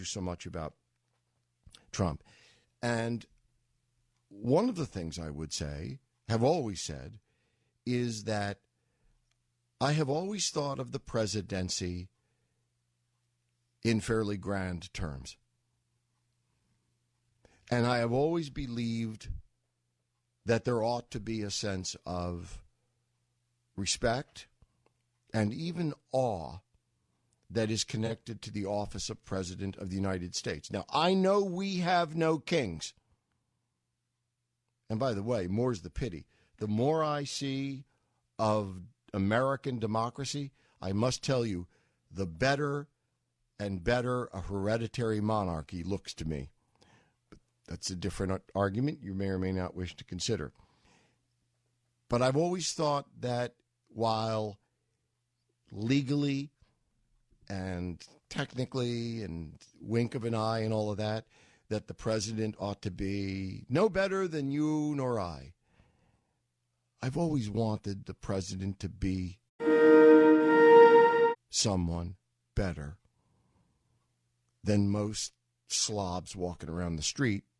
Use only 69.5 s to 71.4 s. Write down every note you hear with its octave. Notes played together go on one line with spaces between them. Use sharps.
D#4 A#4
A#4 A#5